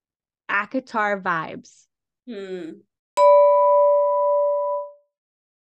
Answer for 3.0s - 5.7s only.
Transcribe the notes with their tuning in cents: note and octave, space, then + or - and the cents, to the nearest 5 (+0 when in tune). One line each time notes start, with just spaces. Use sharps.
D5 -20 B5 +0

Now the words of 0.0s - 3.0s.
ACOTAR vibes. Hmm.